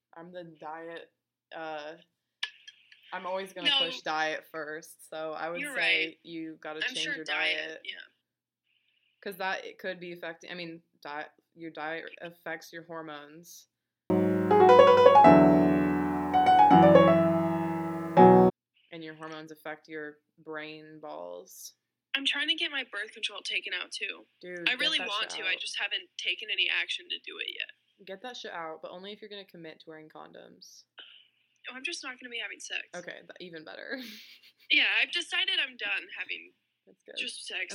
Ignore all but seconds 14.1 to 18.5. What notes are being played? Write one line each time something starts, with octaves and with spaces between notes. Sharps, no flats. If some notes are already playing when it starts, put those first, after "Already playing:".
Already playing: G#2 F#3
G#4
F#4
B4
C#5
B4
B4
C#5
G#5
E2 D3 F#3 E5
F#5
F#5
G#5
F#2 E3 F#5
D5
C#5
E5
E2 B2 F#3 G#5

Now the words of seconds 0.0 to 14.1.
I'm the diet. Uh, I'm always gonna No. push diet first. So I would say right. you gotta change sure your diet. diet. Yeah. because that it could be affecting. I mean, diet your diet affects your hormones,